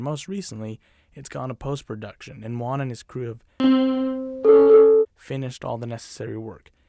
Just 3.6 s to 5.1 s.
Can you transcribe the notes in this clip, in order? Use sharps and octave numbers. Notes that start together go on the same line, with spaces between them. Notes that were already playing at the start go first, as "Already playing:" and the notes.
Already playing: C4 C5
C#4 A4
A4